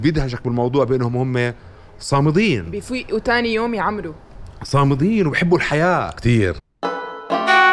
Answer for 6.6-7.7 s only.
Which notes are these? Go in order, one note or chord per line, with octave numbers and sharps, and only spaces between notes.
A4 B4
A3 F4 G4
F#4 G5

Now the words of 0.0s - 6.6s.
بيدهشك بالموضوع بأنهم هم صامدين. بيفوقوا تاني يوم يعمروا صامدين وبحبوا الحياة. كثير